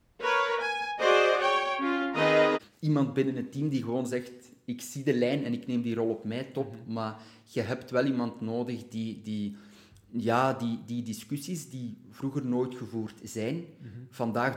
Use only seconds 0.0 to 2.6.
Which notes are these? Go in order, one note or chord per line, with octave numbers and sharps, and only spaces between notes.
A#4 B4 C#5
G#5
F#4 G#4 C5 D5 D#5
C#5 G5
C#4 F4
D#3 C4 G#4 B4 D#5 A#5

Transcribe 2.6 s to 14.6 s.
iemand binnen het team die gewoon zegt, ik zie de lijn en ik neem die rol op mij, top. Mhm. Maar je hebt wel iemand nodig die, die, ja, die, die discussies die vroeger nooit gevoerd zijn, Mhm. vandaag